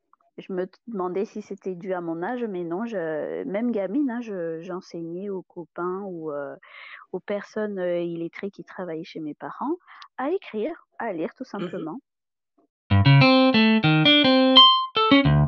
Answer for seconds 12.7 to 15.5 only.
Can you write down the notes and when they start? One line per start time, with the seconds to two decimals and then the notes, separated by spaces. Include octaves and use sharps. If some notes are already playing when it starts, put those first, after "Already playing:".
12.91 G2
13.06 C#3
13.21 C4
13.54 A3
13.84 D#3
14.05 D4
14.24 C4
14.57 C6
14.97 A4
15.11 C#4
15.25 D2